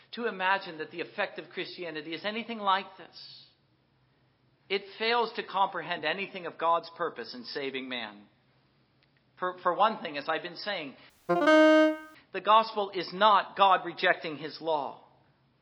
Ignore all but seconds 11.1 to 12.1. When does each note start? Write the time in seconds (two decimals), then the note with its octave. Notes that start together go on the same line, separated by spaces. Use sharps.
11.29 F3
11.35 F4
11.41 D4
11.46 D#4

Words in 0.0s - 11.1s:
To imagine that the effect of Christianity is anything like this? It fails to comprehend anything of God's purpose in saving man. For, for one thing, as I've been saying,